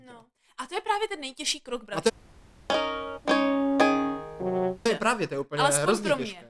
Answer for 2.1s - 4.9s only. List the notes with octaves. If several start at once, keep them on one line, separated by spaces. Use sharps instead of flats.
C#4 D#4 A#4
G#3 C#4 D#4 C#5
D#3 G#4
C3 F#3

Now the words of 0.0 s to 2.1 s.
dělat. No. A to je právě ten nejtěžší krok, bratře.